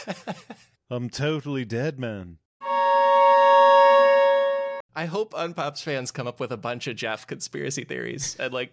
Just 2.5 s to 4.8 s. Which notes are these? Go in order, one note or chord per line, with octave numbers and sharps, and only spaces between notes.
C#5 A#5